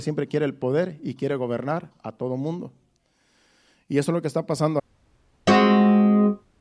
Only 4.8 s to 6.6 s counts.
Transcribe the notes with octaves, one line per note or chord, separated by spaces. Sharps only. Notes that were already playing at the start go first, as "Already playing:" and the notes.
G#3 C4 F#4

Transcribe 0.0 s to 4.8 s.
siempre quiere el poder y quiere gobernar a todo mundo. Y eso es lo que está pasando